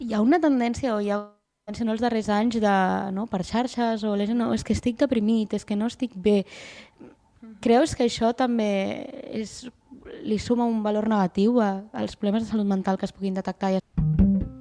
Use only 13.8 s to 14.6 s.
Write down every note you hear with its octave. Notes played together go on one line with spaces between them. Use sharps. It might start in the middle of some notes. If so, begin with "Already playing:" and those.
D#3
G3
C4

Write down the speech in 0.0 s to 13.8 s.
Hi ha una tendència o hi ha no, els darrers anys de, no, per xarxes o les, no, és que estic deprimit, és que no estic bé. Creus que això també és, li suma un valor negatiu als problemes de salut mental que es puguin detectar i